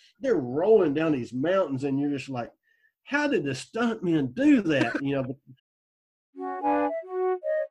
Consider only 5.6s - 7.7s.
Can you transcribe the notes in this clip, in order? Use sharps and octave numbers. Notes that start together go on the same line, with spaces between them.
C#4 F#4
D4 B4 F5 G#5
E5
F#4
C#5 D#5